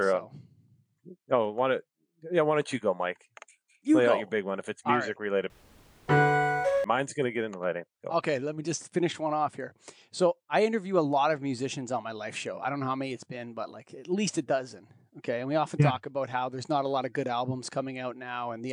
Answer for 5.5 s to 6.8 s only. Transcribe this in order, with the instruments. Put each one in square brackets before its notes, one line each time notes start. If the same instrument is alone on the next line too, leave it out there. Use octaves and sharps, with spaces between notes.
[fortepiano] D3 [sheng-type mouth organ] B4 F#5
[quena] C#5